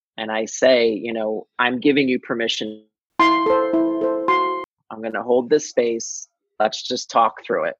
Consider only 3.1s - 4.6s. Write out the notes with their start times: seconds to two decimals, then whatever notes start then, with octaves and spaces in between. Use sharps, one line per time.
3.19 E4 C6
3.46 A4 C5
3.73 E4
4.01 A4 C5
4.28 F#4 C6